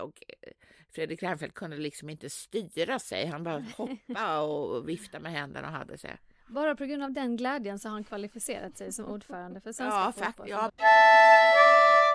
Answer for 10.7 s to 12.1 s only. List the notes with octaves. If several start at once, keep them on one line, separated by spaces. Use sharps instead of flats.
E5 A5
D5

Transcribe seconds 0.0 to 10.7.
Och eh, Fredrik Reinfeldt kunde liksom inte styra sig. Han bara hoppade och viftade med händerna och hade sig. Bara på grund av den glädjen så har han kvalificerat sig som ordförande för Svenska ja, ja,